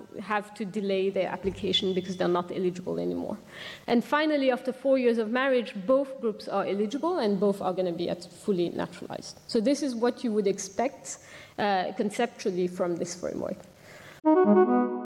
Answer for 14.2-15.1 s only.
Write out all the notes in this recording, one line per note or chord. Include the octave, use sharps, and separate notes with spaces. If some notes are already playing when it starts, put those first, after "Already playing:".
D#4
F#4
G#3
F#4
B3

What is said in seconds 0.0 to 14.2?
have to delay their application because they're not eligible anymore. And finally, after four years of marriage, both groups are eligible and both are going to be fully naturalized. So, this is what you would expect uh, conceptually from this framework.